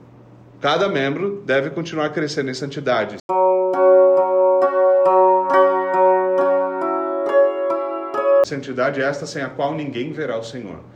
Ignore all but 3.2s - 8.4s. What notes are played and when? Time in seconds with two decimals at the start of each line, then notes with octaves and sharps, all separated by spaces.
3.29 F#3
3.73 C#4 F#4
4.17 F#3
4.62 C#4 F#4
5.05 F#3
5.50 C#4 F#4
5.94 F#3
6.38 C#4 F#4
6.81 E4
7.26 G#4 C#5
7.70 E4
8.14 G#4 C#5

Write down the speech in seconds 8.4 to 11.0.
Santidade esta sem a qual ninguém verá o Senhor.